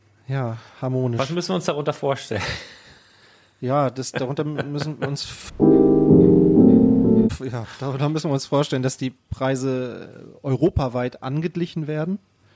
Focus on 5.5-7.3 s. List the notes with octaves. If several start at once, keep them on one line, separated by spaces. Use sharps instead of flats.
D#3 G#3 C4 E4 G4
F2 C3 D#3 G#3 C4
A#2 F#3 A3 C4
A#2 F#3 A3